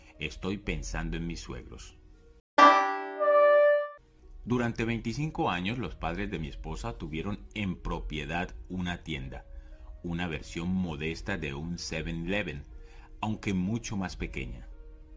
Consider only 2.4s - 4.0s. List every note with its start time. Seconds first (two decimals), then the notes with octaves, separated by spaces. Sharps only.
2.58 D4 E4 G4
3.19 D5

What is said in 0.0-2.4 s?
Estoy pensando en mis suegros.